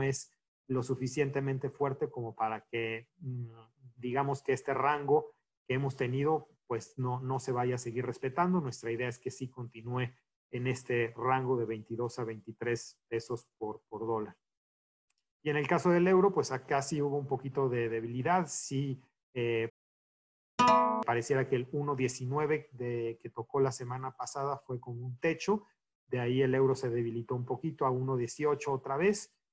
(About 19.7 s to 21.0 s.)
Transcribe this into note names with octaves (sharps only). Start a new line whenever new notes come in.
B3
A3